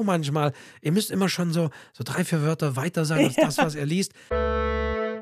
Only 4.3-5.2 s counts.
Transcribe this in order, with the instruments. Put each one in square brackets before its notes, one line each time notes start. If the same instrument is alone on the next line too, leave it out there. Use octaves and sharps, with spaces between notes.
[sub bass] C#2 [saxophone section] A3 [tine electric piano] B4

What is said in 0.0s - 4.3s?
manchmal, ihr müsst immer schon so, so drei, vier Wörter weiter sein als ja. das, was er liest.